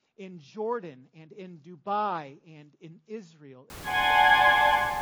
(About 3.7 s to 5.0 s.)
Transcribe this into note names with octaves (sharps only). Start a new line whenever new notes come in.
D5 F#5 G#5 A5 C6 G#6